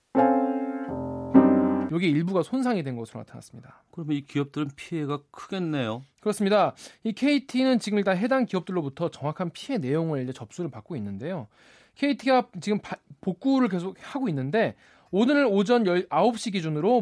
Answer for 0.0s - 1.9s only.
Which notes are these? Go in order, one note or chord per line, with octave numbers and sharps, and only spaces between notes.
C4 C#4 A4 C5 F5 G#5
F1
F#2 G3 C4 D4 D#4